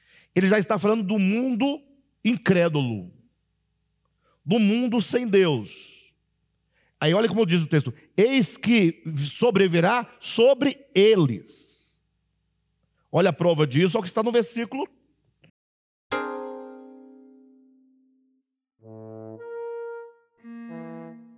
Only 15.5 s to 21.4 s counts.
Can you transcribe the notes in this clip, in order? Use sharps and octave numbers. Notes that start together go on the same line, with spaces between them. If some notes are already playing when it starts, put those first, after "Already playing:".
C4 D4 G#4 A#4 C6
A2
A#4
A#3
E3